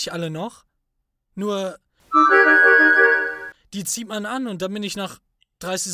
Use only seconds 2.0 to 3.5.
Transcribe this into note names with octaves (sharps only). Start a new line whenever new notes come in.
D#4 D6 E6
G6
G4 A#4 C#5 F#6 G#6
D#4 F#6 G#6
G4 A#4 C#5
D#4
G4 A#4 C#5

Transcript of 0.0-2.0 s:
ich alle noch. Nur